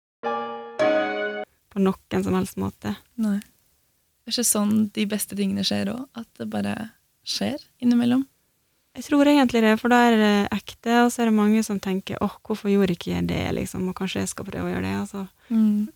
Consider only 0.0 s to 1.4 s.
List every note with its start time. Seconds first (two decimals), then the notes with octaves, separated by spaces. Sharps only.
0.23 A#3 D5 G#5
0.79 G#3 C#4 D#4 D#5 F#5